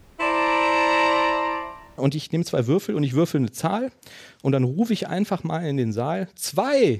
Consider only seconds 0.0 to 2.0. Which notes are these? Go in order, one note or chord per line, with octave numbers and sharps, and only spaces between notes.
E4 C5 D5 A5 A#5